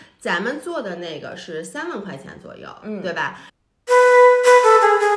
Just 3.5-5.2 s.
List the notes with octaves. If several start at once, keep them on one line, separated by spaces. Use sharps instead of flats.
B4
B4
A4
G#4
G#4